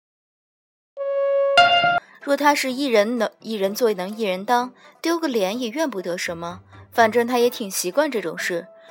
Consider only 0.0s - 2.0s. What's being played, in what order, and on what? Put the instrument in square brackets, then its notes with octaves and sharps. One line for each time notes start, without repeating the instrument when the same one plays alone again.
[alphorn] C#5
[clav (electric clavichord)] F5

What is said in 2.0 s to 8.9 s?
若他是一人能一人做能一人当，丢个脸也怨不得什么，反正他也挺习惯这种事。